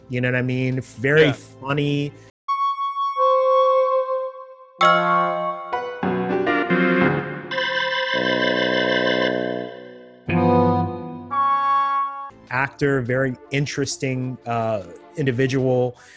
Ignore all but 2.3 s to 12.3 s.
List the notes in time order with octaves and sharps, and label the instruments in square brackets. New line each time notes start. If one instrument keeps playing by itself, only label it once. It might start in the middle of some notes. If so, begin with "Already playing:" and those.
[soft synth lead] C#6
[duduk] C5
[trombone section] F3 [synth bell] D#5 G5 [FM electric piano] C#6 [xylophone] E6 F6
[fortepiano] B4 F#5 B5
F#2 B2
D4 F#4 G4
[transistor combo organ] D4 A#4 [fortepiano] F4
[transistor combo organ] F3 F#3 C4
[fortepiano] D2 G#2
[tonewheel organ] C5 B5 A6
[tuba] B1
[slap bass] G2 E3 [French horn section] F3 [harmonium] B3
[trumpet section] C#4 C#6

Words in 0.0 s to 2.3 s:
You know what I mean? Very yeah. funny